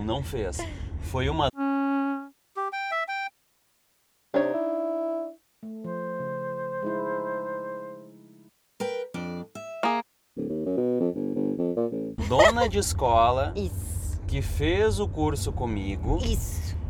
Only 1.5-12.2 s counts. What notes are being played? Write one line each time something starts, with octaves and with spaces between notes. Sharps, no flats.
C#4
G4
G5
E5
G5
C3 D4 D#4 C#5
E4
A3
F3 C5
C#3
G#3 D#4 E4
A#4 B4 G5
F2 D4 D5
E5
A#3 G#4
D1
D#2
F#2
B2
F2
G1
G1
F2
A#2
A1